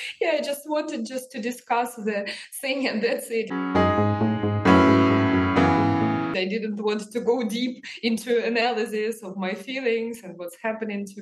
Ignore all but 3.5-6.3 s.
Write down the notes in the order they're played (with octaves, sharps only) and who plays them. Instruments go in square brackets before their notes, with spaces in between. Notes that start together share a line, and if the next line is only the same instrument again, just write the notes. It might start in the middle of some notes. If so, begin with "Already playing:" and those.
Already playing: [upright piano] F#3 C#4 G#4 B4
[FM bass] F#2 [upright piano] G#3 D#4 G#4
[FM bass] G#2
A2
G#2
[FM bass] F#2 [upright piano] A2 F#3 C#4 E4 B4
[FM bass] G#2
G#2
F#2
[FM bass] F#2 [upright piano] C#3 E3 B3
[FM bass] G#2
A2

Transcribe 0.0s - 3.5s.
Yeah i just wanted just to discuss the thing and that's it.